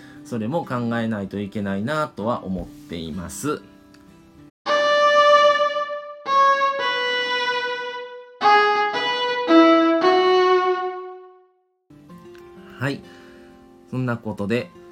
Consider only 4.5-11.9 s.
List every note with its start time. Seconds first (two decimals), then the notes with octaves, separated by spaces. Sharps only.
4.66 D5
6.26 C#5
6.80 B4
8.41 G#4
8.94 B4
9.47 E4
10.01 F#4